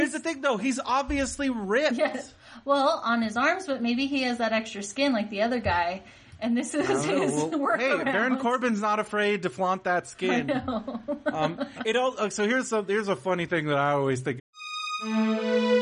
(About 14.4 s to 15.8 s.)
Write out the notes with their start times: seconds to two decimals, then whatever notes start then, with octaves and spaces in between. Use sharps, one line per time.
14.52 D#6
14.99 A3
15.35 B4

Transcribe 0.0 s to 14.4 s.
here's the thing though. He's obviously ripped. Yes. Well, on his arms, but maybe he has that extra skin like the other guy, and this is I don't know. his Well, workaround. hey, Baron Corbin's not afraid to flaunt that skin. um, it all, uh, so here's a, here's a funny thing that I always think